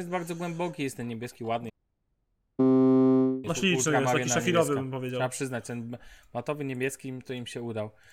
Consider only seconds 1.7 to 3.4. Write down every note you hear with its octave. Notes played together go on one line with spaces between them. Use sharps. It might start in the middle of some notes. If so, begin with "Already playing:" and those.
C3